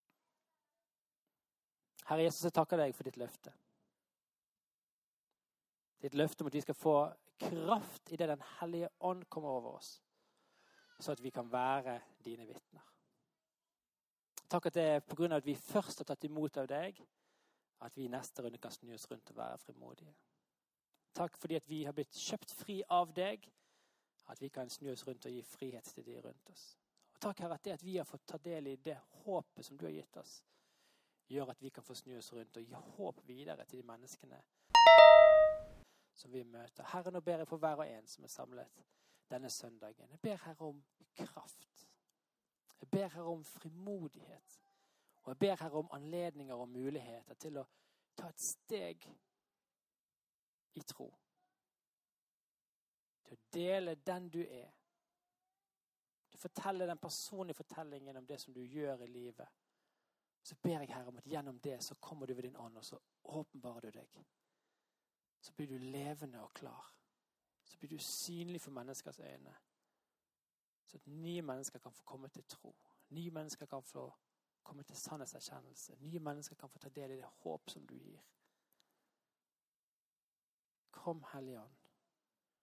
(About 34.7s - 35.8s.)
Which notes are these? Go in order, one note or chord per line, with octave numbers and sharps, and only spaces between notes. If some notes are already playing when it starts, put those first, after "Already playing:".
A#5
E5
D#5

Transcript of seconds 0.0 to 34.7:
Herre Jesus, jeg takker deg for ditt løfte. Ditt løfte om at vi skal få kraft idet Den hellige ånd kommer over oss, så at vi kan være dine vitner. Takk at det er pga. at vi først har tatt imot av deg, at vi i neste runde kan snu oss rundt og være frimodige. Takk fordi at vi har blitt kjøpt fri av deg, at vi kan snu oss rundt og gi frihet til de rundt oss. Og takk, Herre, at det at vi har fått ta del i det håpet som du har gitt oss, gjør at vi kan få snu oss rundt og gi håp videre til de menneskene